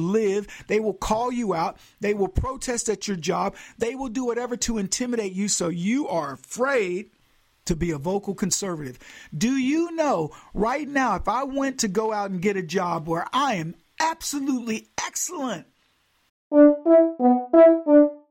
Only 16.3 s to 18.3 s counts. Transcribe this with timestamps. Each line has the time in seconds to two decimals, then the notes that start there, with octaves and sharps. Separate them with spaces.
16.52 D4
16.86 E4
17.20 B3
17.54 E4
17.87 D4